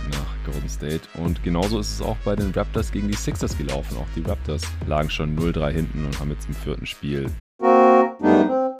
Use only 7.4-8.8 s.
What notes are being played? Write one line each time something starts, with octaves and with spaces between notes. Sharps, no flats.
A#3 C4 F#4 A#4
F#2 G3 A3 B3 D4 D#4
C4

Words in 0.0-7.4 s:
nach Golden State. Und genauso ist es auch bei den Raptors gegen die Sixers gelaufen. Auch die Raptors lagen schon 0-3 hinten und haben jetzt im vierten Spiel